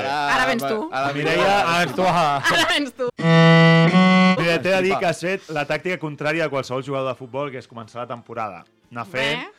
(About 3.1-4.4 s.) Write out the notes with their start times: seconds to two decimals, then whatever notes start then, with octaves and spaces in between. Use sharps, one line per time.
3.22 E3
3.91 F#3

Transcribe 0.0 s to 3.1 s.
Ara vens tu. Ara, Mireia, Ah, ets tu. Ara vens tu.